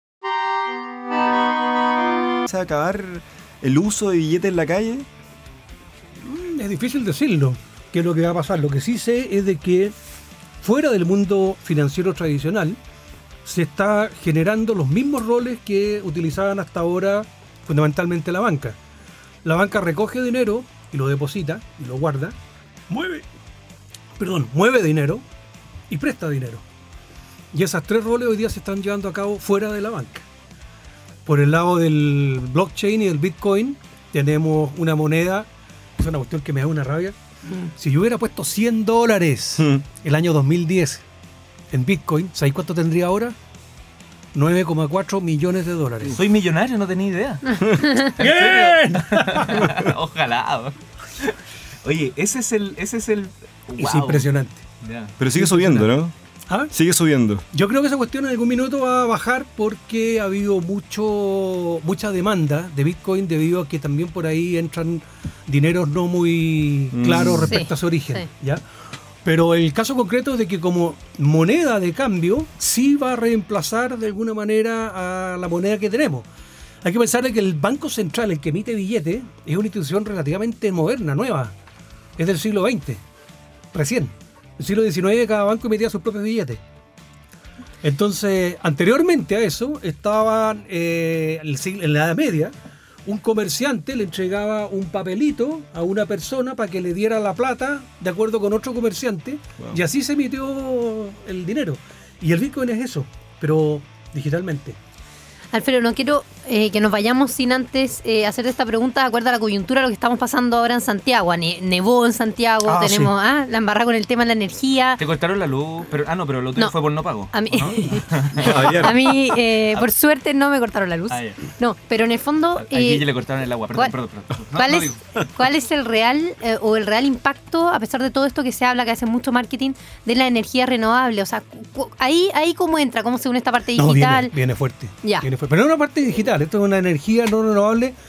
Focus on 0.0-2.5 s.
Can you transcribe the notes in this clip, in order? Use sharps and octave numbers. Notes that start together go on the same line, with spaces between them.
G4 A#5 C6
B3
D#4 A5 B5
B5 C#6
C6
B3 B5 C#6
B5 C#6
F4 C6 D6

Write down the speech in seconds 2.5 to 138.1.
¿Se va a acabar el uso de billetes en la calle? Mm, Es difícil decirlo, qué es lo que va a pasar. Lo que sí sé es de que fuera del mundo financiero tradicional se está generando los mismos roles que utilizaban hasta ahora fundamentalmente la banca. La banca recoge dinero y lo deposita y lo guarda, mueve, perdón, mueve dinero y presta dinero. Y esas tres roles hoy día se están llevando a cabo fuera de la banca. Por el lado del blockchain y del bitcoin tenemos una moneda, es una cuestión que me da una rabia. Si yo hubiera puesto 100 dólares Hmm. el año 2010 en bitcoin, ¿sabéis cuánto tendría ahora? 9,4 millones de dólares. Soy millonario, no tenía idea. ¡Bien! Ojalá. Oye, ese es el. Ese es el. Es impresionante. Pero sigue subiendo, ¿no? ¿Ah? Sigue subiendo. Yo creo que esa cuestión en algún minuto va a bajar porque ha habido mucho mucha demanda de Bitcoin debido a que también por ahí entran dineros no muy Mm. claros Sí, respecto a su origen. sí. ¿ya? Pero el caso concreto es de que como moneda de cambio sí va a reemplazar de alguna manera a la moneda que tenemos. Hay que pensar de que el Banco Central, el que emite billetes, es una institución relativamente moderna, nueva. Es del siglo XX, recién. El siglo XIX cada banco emitía sus propios billetes. Entonces, anteriormente a eso, estaban eh, en la Edad Media, un comerciante le entregaba un papelito a una persona para que le diera la plata de acuerdo con otro comerciante Wow. y así se emitió el dinero. Y el Bitcoin es eso, pero digitalmente. Alfredo, no quiero eh, que nos vayamos sin antes eh, hacer esta pregunta de acuerdo a la coyuntura, lo que estamos pasando ahora en Santiago. Ne- nevó en Santiago, Ah, tenemos ah, la embarrada con el tema de la energía. Te cortaron la luz, pero ah no, pero lo tuyo No. fue por no pago. A mí, a mí eh, por suerte, no me cortaron la luz. Ah. No, pero en el fondo... A eh, le cortaron el agua, perdón, ¿cuál- perdón, perdón. No, ¿Cuál, no es. ¿Cuál es el real eh, o el real impacto, a pesar de todo esto que se habla, que hace mucho marketing, de la energía renovable? O sea, cu- ahí, ahí cómo entra, cómo se une esta parte No, digital, viene, viene fuerte. Ya. Viene fuerte. Pero no es una parte digital, esto es una energía no renovable.